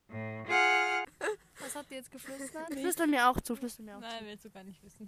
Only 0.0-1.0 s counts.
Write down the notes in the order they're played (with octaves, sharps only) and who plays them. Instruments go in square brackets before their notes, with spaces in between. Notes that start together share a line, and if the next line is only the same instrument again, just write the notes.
[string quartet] A2
F4 G#4 F#5 F6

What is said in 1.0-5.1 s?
Was habt ihr jetzt geflüstert? Flüster mir auch zu, flüster mir auch Nein, willst du gar nicht wissen.